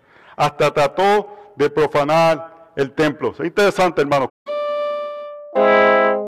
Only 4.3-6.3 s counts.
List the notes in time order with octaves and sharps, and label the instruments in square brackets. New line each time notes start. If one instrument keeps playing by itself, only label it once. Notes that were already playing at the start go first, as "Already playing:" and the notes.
[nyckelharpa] D5
[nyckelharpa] G#3 [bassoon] C4 [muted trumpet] E4